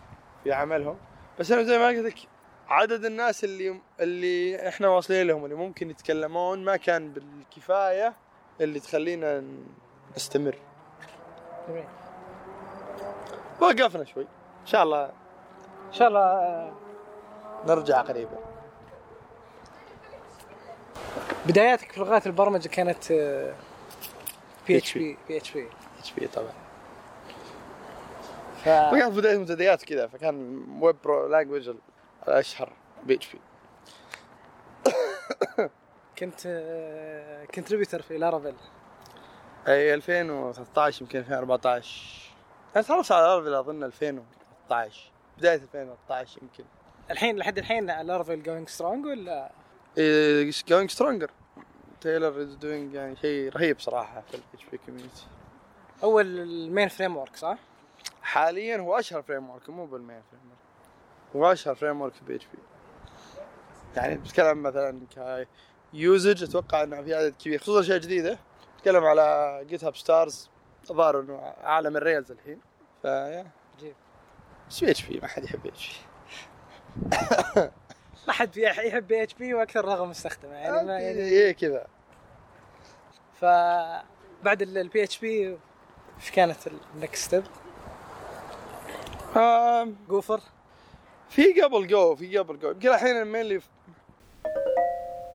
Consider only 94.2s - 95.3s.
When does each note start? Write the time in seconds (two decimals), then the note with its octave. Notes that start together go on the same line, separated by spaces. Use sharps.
94.45 D#5
94.56 C#5
94.66 C5
94.77 F5